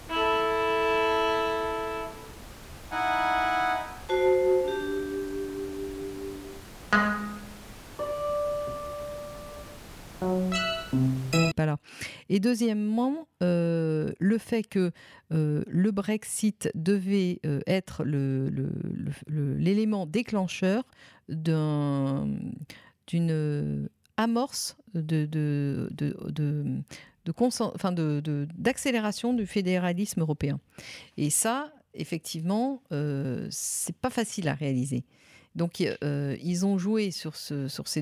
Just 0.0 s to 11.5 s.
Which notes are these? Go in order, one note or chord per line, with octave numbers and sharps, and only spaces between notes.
E4 A4
D#4 E4 F#5 G#5
F#4 C5 A5
D4 G4
G#3
D5
F#3
E5 E6 F#6
C3
E3 E5 E6 D#7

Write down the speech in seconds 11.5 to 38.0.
pas là. Et deuxièmement, le fait que euh, le Brexit devait euh, être l'élément déclencheur d'une amorce de, d'accélération du fédéralisme européen. Et ça, effectivement, euh, c'est pas facile à réaliser. Donc, ils ont joué sur ces